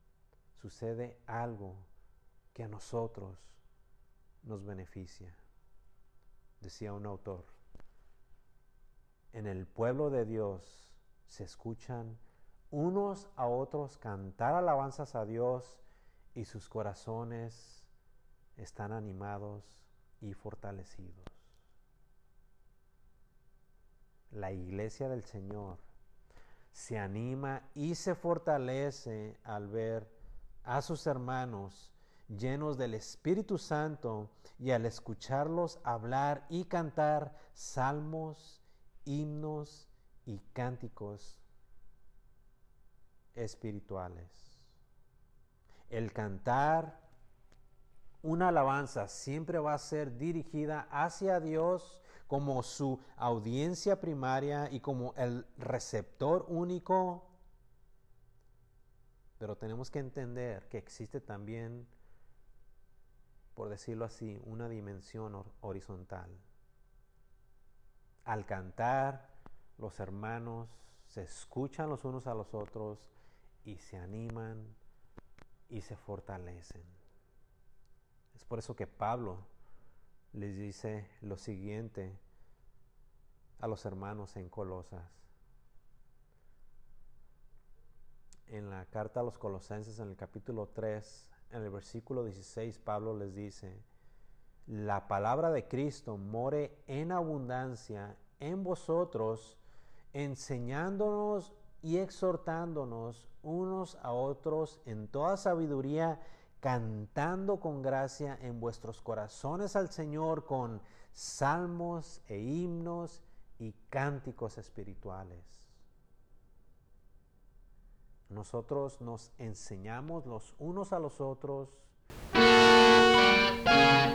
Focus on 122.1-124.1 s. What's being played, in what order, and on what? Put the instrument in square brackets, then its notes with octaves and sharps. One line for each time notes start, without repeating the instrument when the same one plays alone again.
[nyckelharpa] A#3 [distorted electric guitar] E4 A4 [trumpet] F#4
[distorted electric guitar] D5 B5
[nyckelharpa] A#3 C#4 [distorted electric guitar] G#4 F5 [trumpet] G#5